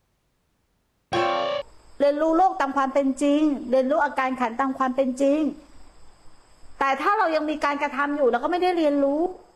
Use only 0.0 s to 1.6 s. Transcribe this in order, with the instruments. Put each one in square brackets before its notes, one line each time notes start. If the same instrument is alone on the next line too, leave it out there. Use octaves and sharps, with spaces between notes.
[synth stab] C4 F4 A4 [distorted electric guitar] C#5 D5 [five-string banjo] G5